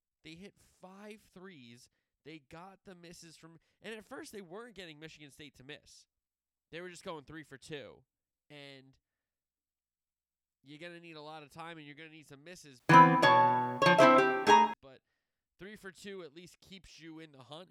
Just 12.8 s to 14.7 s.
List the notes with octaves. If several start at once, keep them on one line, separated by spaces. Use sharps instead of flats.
E3 B3 C4
B2 C#5 A5
F3 C#5
C4 E4 C5 E5
G4
A3 G#4 G#5 A#5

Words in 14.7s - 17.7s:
but three for two at least keeps you in the hunt.